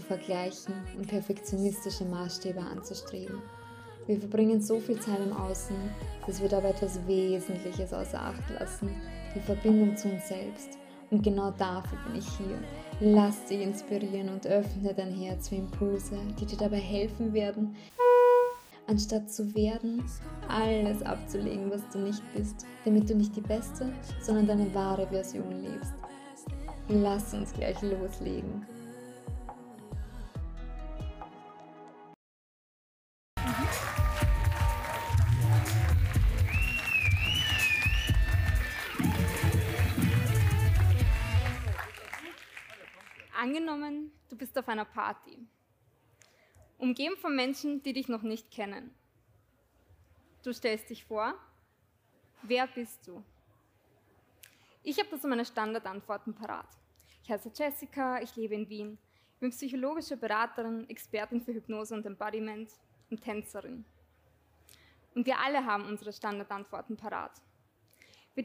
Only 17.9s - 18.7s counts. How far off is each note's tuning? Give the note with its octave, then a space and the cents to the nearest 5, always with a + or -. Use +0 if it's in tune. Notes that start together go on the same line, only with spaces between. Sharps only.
B4 -15